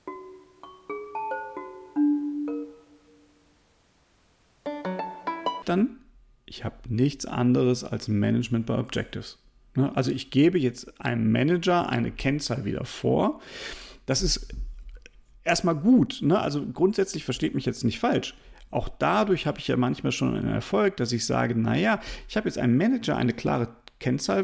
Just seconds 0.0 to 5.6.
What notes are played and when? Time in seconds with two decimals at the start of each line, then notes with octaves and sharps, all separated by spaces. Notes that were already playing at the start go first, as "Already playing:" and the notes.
0.07 F#4
0.63 C#6
0.90 G#4
1.15 A5
1.31 C5
1.57 F#4
1.96 D4
2.48 A#4
4.66 D4
4.85 F#3
4.99 A5
5.27 E4
5.46 B5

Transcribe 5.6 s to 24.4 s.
dann? Ich habe nichts anderes als Management by Objectives. Ne? Also ich gebe jetzt einem Manager eine Kennzahl wieder vor. Das ist erstmal gut. Ne? Also grundsätzlich versteht mich jetzt nicht falsch. Auch dadurch habe ich ja manchmal schon einen Erfolg, dass ich sage, naja, ich habe jetzt einem Manager eine klare Kennzahl